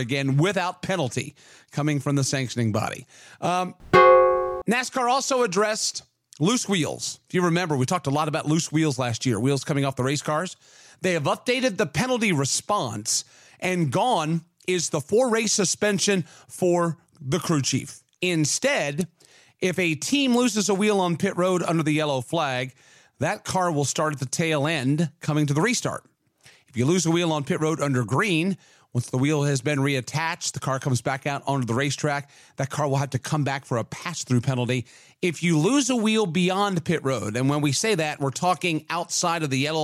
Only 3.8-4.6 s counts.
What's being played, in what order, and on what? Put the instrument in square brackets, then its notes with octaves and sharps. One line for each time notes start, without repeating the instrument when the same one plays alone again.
[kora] F#4 G#4 C5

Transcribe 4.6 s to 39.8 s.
NASCAR also addressed loose wheels. If you remember, we talked a lot about loose wheels last year, wheels coming off the race cars. They have updated the penalty response, and gone is the four race suspension for the crew chief. Instead, if a team loses a wheel on pit road under the yellow flag, that car will start at the tail end coming to the restart. If you lose a wheel on pit road under green, once the wheel has been reattached, the car comes back out onto the racetrack. That car will have to come back for a pass through penalty. If you lose a wheel beyond pit road, and when we say that, we're talking outside of the yellow